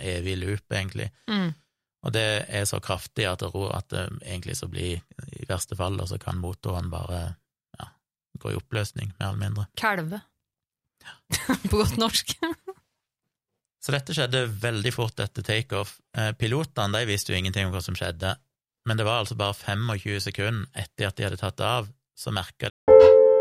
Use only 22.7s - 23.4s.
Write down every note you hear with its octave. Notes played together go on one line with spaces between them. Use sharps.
A4 C5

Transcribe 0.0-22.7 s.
evig loop, egentlig. Mm. Og det er så kraftig at det, at det egentlig så blir, i verste fall, og så kan motoren bare ja, gå i oppløsning, mer eller mindre. Kalve. På godt norsk. Så dette skjedde veldig fort etter takeoff. Eh, Pilotene de visste jo ingenting om hva som skjedde, men det var altså bare 25 sekunder etter at de hadde tatt av, så merka